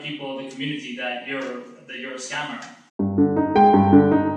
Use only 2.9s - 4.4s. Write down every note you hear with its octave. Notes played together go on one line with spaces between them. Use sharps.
G2
D3
D#4
G#3 G5
G2
D3
D#4